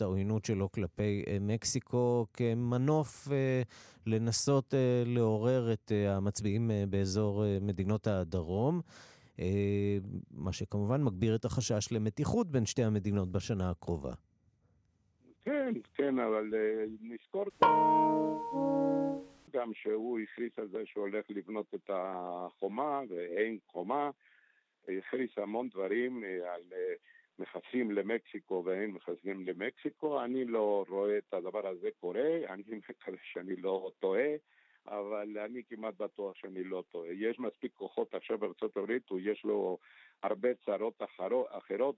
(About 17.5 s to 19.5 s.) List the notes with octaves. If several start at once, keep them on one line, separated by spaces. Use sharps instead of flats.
D#3 A3 D#4 A#4
D#3 C#4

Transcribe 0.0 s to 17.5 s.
העוינות שלו כלפי מקסיקו כמנוף לנסות לעורר את המצביעים באזור מדינות הדרום. אה, מה שכמובן מגביר את החשש למתיחות בין שתי המדינות בשנה הקרובה. כן, כן, אבל uh, נזכור